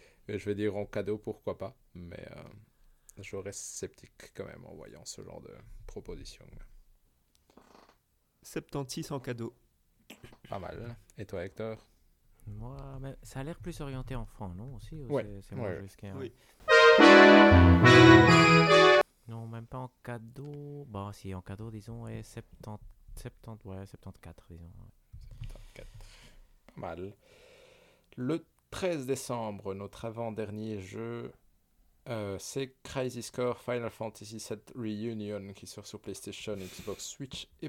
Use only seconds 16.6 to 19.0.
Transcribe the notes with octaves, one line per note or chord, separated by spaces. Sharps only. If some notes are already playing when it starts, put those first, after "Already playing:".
A#4 C5 D#5
G#3 D4 E4 F#4 B4 D5
F2
G#2 B2 E4 F#4 B4 A#6
E3 G#4 D7 D#7
F#4 G#4 D5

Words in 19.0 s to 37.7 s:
Non, même pas en cadeau. Bon, si, en cadeau, disons, et 70, 70 ouais, 74, disons. ouais. Pas mal. Le 13 décembre, notre avant-dernier jeu, euh, c'est Crisis Core Final Fantasy VII Reunion qui sort sur PlayStation, Xbox, Switch et